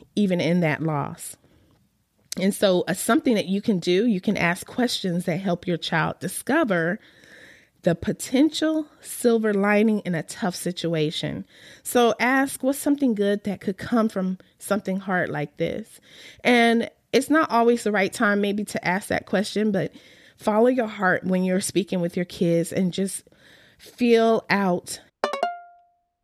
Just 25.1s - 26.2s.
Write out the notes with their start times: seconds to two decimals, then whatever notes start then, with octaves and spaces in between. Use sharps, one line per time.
25.24 D5
25.33 C#5
25.43 F5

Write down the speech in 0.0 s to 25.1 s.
even in that loss. And so, uh, something that you can do, you can ask questions that help your child discover the potential silver lining in a tough situation. So, ask what's something good that could come from something hard like this. And it's not always the right time, maybe, to ask that question, but follow your heart when you're speaking with your kids and just feel out